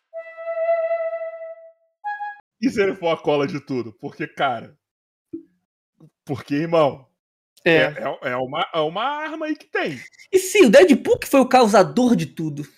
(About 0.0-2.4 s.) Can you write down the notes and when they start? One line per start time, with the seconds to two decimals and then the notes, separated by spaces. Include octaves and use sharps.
0.14 E5
2.04 G#5
2.20 G#5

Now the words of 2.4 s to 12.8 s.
E se ele for a cola de tudo? Porque, cara. Porque, irmão, É. é, é, é uma, é uma arma aí que tem. E sim, o Deadpool que foi o causador de tudo.